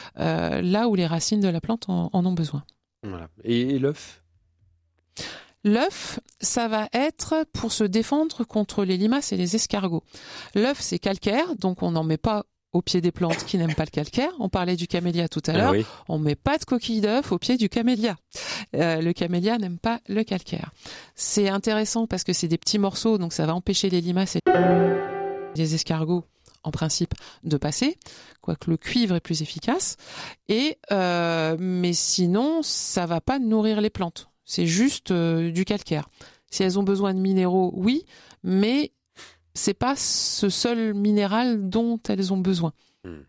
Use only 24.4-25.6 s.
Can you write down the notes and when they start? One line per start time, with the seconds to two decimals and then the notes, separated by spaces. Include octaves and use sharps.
24.47 F#4
24.54 F3
24.62 C#4
24.70 G4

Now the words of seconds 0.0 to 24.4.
euh, là où les racines de la plante en, ont besoin. voilà. Et, et l'œuf? L'œuf, ça va être pour se défendre contre les limaces et les escargots. L'œuf, c'est calcaire, donc on n'en met pas au pied des plantes qui n'aiment pas le calcaire. On parlait du camélia tout à Ah l'heure. oui. On met pas de coquille d'œuf au pied du camélia. Euh, le camélia n'aime pas le calcaire. C'est intéressant parce que c'est des petits morceaux, donc ça va empêcher les limaces et